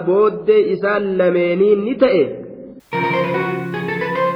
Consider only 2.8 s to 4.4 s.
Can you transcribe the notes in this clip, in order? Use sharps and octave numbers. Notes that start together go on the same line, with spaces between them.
C#3 F3 A#4
A#4
C5
B4
F#4
G#4
A4
B4
C5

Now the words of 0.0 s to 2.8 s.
booddee isaan lameeniin ni ta'e